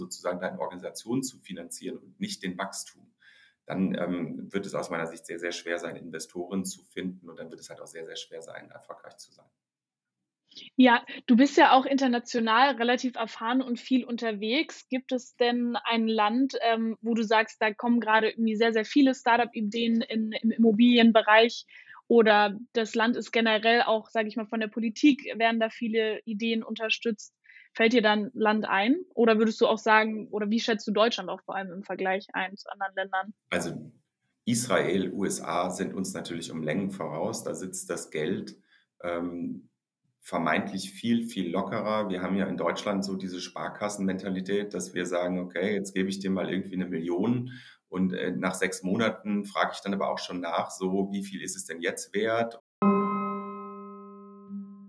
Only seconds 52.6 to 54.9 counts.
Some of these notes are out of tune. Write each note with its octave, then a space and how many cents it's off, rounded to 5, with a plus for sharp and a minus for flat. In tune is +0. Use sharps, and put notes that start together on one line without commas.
G3 +30 C6 -5 D#6 +40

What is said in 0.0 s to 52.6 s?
sozusagen deine Organisation zu finanzieren und nicht den Wachstum, dann ähm, wird es aus meiner Sicht sehr, sehr schwer sein, Investoren zu finden und dann wird es halt auch sehr, sehr schwer sein, erfolgreich zu sein. Ja, du bist ja auch international relativ erfahren und viel unterwegs. Gibt es denn ein Land, ähm, wo du sagst, da kommen gerade irgendwie sehr, sehr viele Startup-Ideen im Immobilienbereich oder das Land ist generell auch, sage ich mal, von der Politik werden da viele Ideen unterstützt. Fällt dir dann Land ein? Oder würdest du auch sagen, oder wie schätzt du Deutschland auch vor allem im Vergleich ein zu anderen Ländern? Also Israel, USA sind uns natürlich um Längen voraus. Da sitzt das Geld. Ähm, vermeintlich viel, viel lockerer. Wir haben ja in Deutschland so diese Sparkassenmentalität, dass wir sagen, okay, jetzt gebe ich dir mal irgendwie eine Million und äh, nach sechs Monaten frage ich dann aber auch schon nach, so wie viel ist es denn jetzt wert?